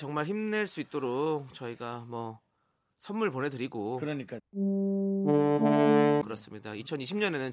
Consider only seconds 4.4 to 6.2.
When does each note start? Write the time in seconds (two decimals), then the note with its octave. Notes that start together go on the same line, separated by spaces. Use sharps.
4.56 G3
5.25 D3
5.60 D3 A3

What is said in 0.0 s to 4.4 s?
정말 힘낼 수 있도록 저희가 뭐 선물 보내드리고 그러니까요.